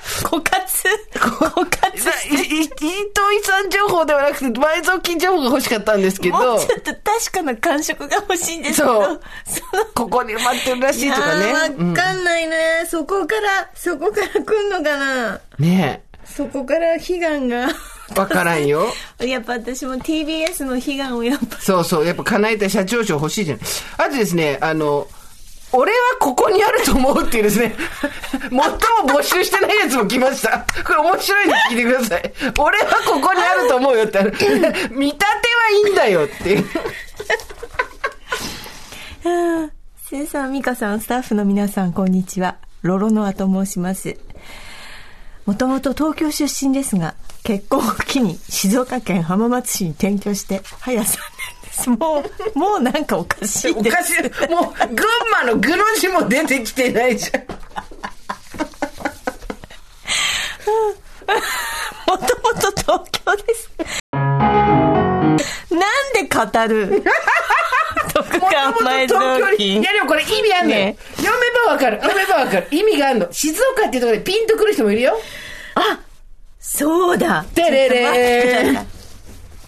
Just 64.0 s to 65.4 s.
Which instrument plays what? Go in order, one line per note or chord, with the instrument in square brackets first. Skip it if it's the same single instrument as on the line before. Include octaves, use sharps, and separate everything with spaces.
[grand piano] C#3
C#2 G#4
G#4
C3 D#3 G#4
G#4
F#1 F#4
D#3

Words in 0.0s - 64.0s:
枯渇。枯渇いい糸井さん情報ではなくて、埋蔵金情報が欲しかったんですけもどう、ちょっと確かな感触が欲しいんですけど、そうここに埋まってるらしいとかね。わかんないね、そこから、そこから来んのかなねそこから悲願が。え、わからんよ。やっぱ私も TBS の悲願をやっぱ。そうそう、やっぱ叶えたい社長賞欲しいじゃん。あとですね、あの、俺はここにあると思うっていうですね、最も募集してないやつも来ました。これ面白いんで聞いてください。俺はここにあると思うよってある。見立てはいいんだよっていう。せいさん、みかさん、スタッフの皆さん、こんにちは。ロロノアと申します。もともと東京出身ですが、結婚を機に静岡県浜松市に転居して、早3年 です。もう、もうなんかおかしいです。おかしい。もう、群馬の具の字も出てきてないじゃん。もともと東京です。